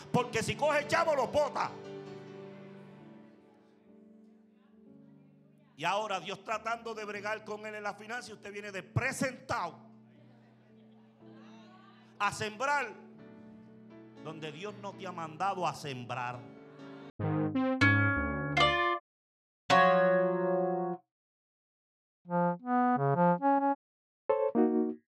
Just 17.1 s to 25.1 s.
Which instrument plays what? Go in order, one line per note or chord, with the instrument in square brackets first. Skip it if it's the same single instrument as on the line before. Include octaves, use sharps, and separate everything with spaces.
[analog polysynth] G#2 D#3
C4
[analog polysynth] G#2 [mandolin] C#4
[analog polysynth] D2
[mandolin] F4 D5
[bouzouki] F3 F#3 C#5
[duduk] F3
B3
C#3
F3
C#4
C#4
[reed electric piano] A4 C5 C#5
A#3 D#4 F#4